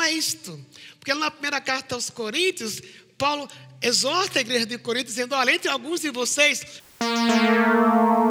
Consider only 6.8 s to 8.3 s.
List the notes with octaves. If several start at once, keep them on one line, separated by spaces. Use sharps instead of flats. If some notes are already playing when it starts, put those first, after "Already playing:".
A#3
A#3
A3